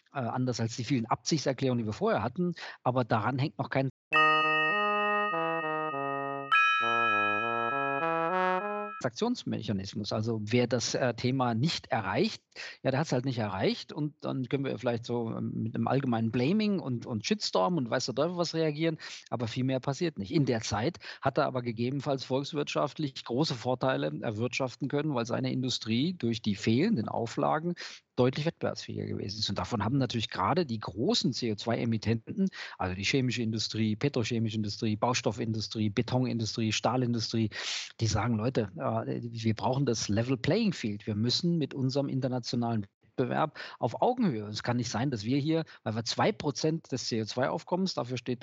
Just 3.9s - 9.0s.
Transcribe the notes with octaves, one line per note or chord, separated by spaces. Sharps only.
D#3 D#6 A#6 E7
D#3
G#3
E3
D#3
C#3
E6 G#6 D#7
A#2
G#2
A#2
C#3
E3
F#3
G#3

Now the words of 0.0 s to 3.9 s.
äh, anders als die vielen Absichtserklärungen, die wir vorher hatten, aber daran hängt noch kein